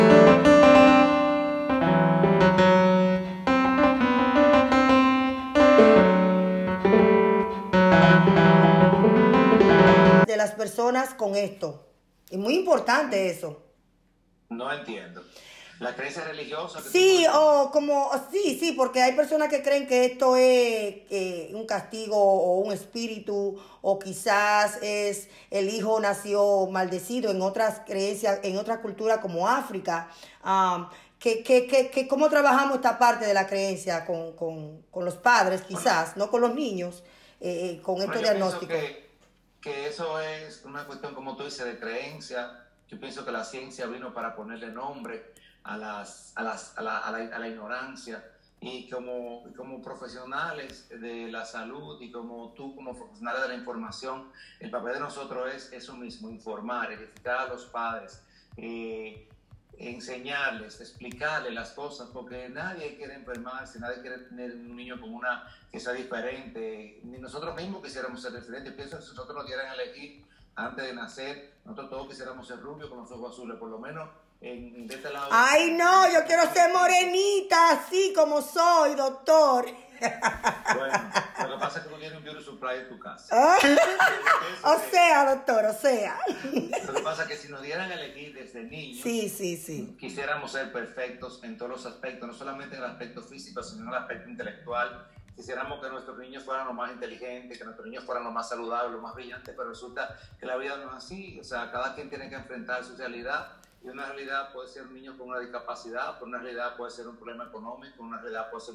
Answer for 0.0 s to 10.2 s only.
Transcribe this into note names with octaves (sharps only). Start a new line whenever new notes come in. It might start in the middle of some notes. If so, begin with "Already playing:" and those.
Already playing: E3 F#3 G3 A3
D4
C4
D4
C4
C4
D4
C4
E3
F#3
G3
F#3
F#3
C4
C4
D4
C4
B3
C4
D4
C4
C4
C4
D4
C4
A3
F#3
F#3
G3
A3
G3
F#3
E3
E3
F#3
G3
E3
F#3
E3
F#3
G3
A3
B3
C4
A3
G3
E3
F#3
E3
F#3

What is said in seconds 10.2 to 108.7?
de las personas con esto? Es muy importante eso. No entiendo. ¿La creencia religiosa? Sí, o como, sí, sí, porque hay personas que creen que esto es un castigo o un espíritu, o quizás es el hijo nació maldecido en otras creencias, en otras culturas como África. Um, que, que, que, cómo trabajamos esta parte de la creencia con, con, con los padres, quizás, no con los niños, eh, eh, con estos diagnósticos que eso es una cuestión, como tú dices, de creencia. Yo pienso que la ciencia vino para ponerle nombre a, las, a, las, a, la, a, la, a la, ignorancia y como, como profesionales de la salud y como tú como profesionales de la información, el papel de nosotros es eso mismo, informar, edificar a los padres, eh, enseñarles, explicarles las cosas, porque nadie quiere enfermarse, nadie quiere tener un niño con una que sea diferente, ni nosotros mismos quisiéramos ser diferentes. Pienso que si nosotros nos dieran elegir antes de nacer, nosotros todos quisiéramos ser rubios con los ojos azules, por lo menos en, de este lado. Ay, no, yo quiero ser morenita, así como soy, doctor. Bueno, lo que pasa es que tú tienes un beauty supply en tu casa. Ah. o sea, doctor, o sea. Lo que pasa es que si nos dieran a elegir desde niños, sí, sí, sí. quisiéramos ser perfectos en todos los aspectos, no solamente en el aspecto físico, sino en el aspecto intelectual. Quisiéramos que nuestros niños fueran los más inteligentes, que nuestros niños fueran los más saludables, los más brillantes, pero resulta que la vida no es así. O sea, cada quien tiene que enfrentar su realidad y una realidad puede ser un niño con una discapacidad, una realidad puede ser un problema económico, una realidad puede ser